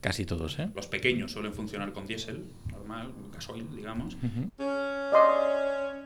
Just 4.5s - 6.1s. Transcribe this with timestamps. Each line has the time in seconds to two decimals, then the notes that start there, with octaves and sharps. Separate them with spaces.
4.59 C#4
5.12 D5 D#5 C6